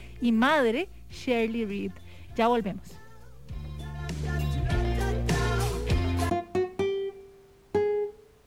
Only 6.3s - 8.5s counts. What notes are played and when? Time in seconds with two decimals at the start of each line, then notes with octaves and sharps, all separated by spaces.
6.31 F4
6.55 F#4
6.79 G4
7.75 G#4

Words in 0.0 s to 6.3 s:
y madre, Shirley Reed. Ya volvemos.